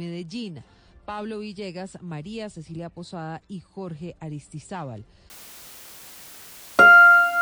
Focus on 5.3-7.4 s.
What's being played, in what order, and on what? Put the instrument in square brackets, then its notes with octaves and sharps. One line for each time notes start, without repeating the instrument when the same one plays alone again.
[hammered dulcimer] F5